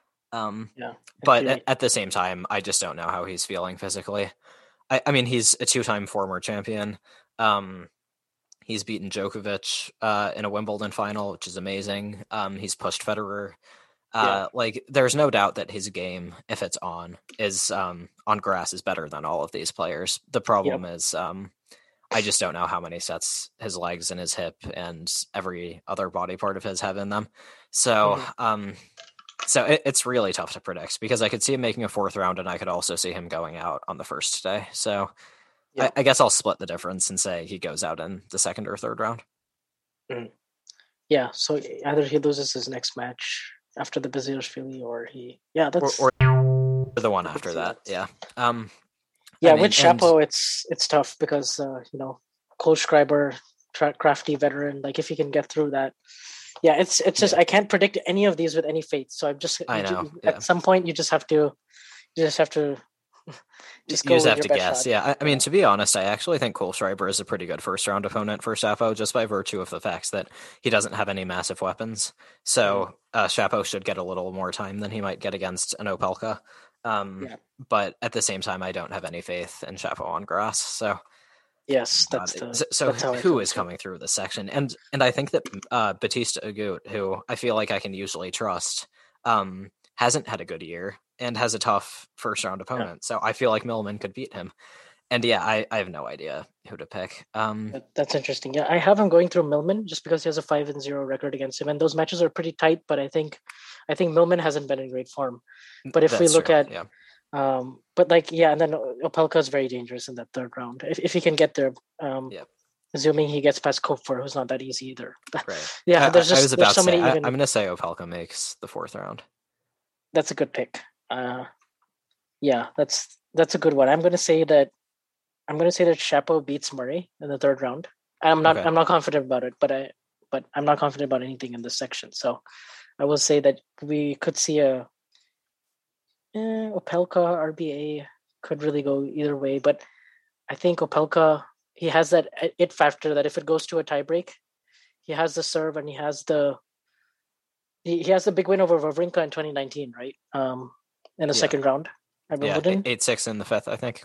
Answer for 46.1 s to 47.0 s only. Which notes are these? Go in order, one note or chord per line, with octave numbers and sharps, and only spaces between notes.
C3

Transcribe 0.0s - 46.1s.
Um, yeah, but at, at, the same time, I just don't know how he's feeling physically. I, I mean, he's a two-time former champion. Um, he's beaten Djokovic uh, in a Wimbledon final, which is amazing. Um, he's pushed Federer. Uh, yeah. Like, there's no doubt that his game, if it's on, is um, on grass is better than all of these players. The problem yep. is, um, I just don't know how many sets his legs and his hip and every other body part of his have in them. So, mm-hmm. um, so it, it's really tough to predict because I could see him making a fourth round, and I could also see him going out on the first day. So yeah. I, I, guess I'll split the difference and say he goes out in the second or third round. Mm-hmm. Yeah. So either he loses his next match after the Basilashvili, or he yeah that's or,